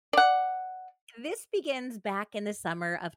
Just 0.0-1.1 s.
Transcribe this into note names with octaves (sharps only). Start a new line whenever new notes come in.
D5 F#5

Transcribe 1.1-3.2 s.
this begins back in the summer of